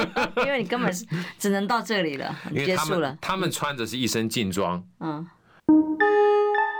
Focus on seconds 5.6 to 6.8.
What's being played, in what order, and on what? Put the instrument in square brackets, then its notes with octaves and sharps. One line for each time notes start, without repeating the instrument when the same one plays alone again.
[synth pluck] D#4
[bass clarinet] G#4 [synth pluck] A6
[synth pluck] A5 A6